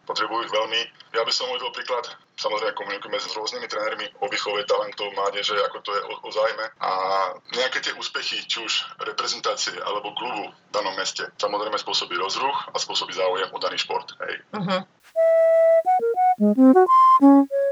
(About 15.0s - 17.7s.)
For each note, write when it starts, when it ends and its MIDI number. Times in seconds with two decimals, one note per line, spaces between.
15.16 15.79 76
15.86 16.01 78
16.01 16.15 70
16.15 16.32 78
16.39 16.52 56
16.57 16.72 60
16.74 16.86 66
16.88 17.16 84
17.21 17.40 61
17.51 17.70 73